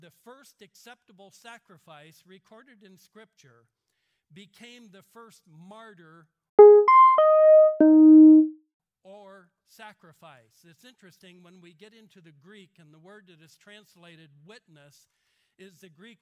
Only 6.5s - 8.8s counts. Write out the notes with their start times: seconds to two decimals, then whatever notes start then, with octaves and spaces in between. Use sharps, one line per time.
6.59 G#4
6.88 C6
7.18 D#5
7.80 D#4